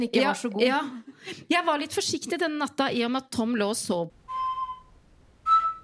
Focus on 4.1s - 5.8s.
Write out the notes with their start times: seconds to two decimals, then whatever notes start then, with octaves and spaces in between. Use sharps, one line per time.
4.29 C6
5.46 E6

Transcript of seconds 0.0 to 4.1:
ja, ikke ja, var så god. Ja. Jeg var litt forsiktig denne natta i og med at Tom lå og sov